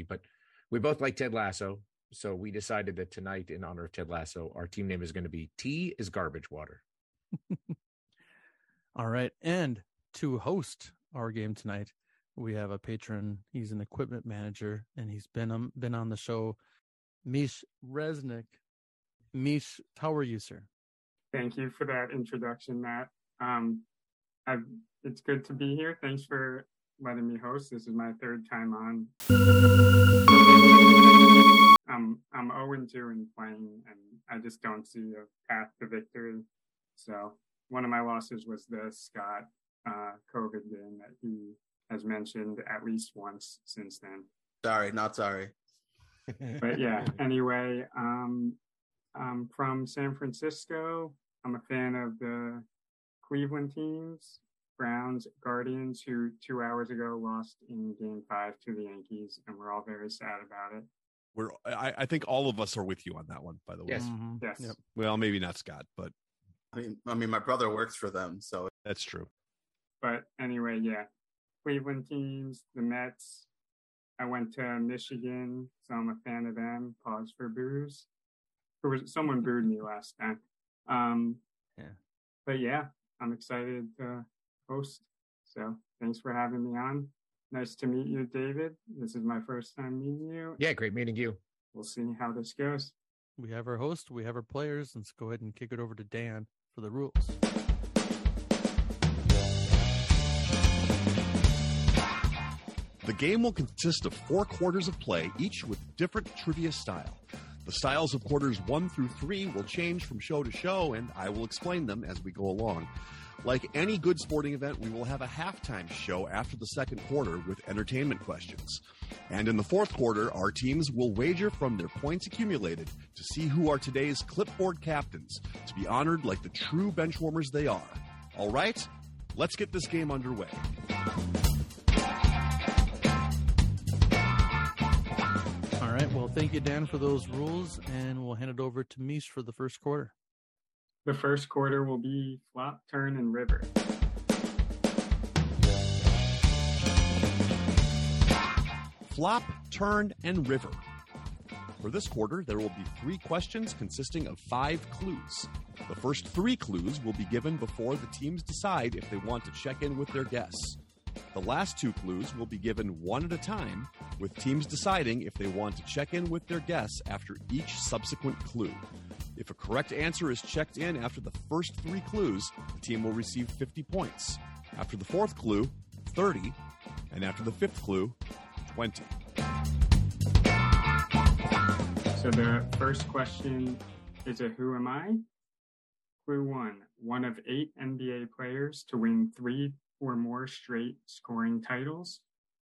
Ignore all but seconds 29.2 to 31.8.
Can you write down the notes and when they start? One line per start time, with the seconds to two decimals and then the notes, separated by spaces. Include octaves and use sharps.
29.30 G2 B3 F6
30.28 G#3 A3 C#4 C#6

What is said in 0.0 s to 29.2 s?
but we both like Ted Lasso. So we decided that tonight, in honor of Ted Lasso, our team name is going to be T is garbage water. All right. And to host our game tonight, we have a patron. He's an equipment manager and he's been um, been on the show. Meesh Resnick. Meesh, how are you, sir? Thank you for that introduction, Matt. Um, I've, it's good to be here. Thanks for letting me host. This is my third time on.